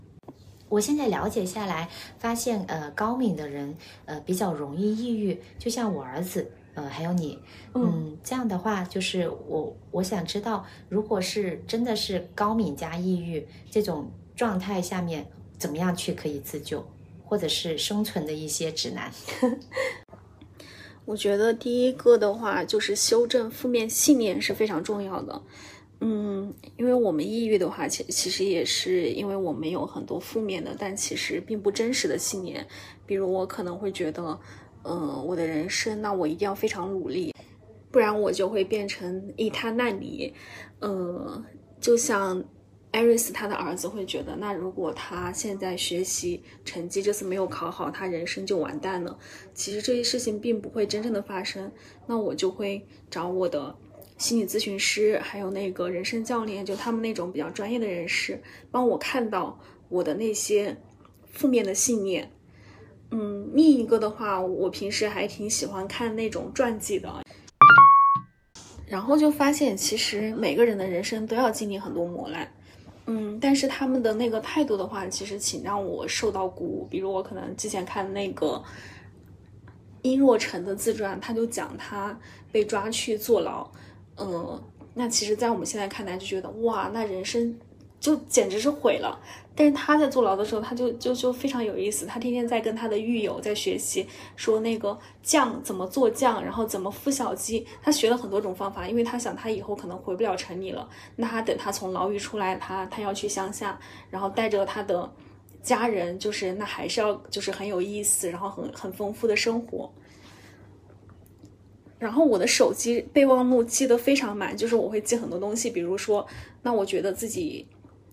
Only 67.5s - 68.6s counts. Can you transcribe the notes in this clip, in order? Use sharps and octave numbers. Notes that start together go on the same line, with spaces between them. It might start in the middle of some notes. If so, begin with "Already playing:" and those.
D6
F6
C#6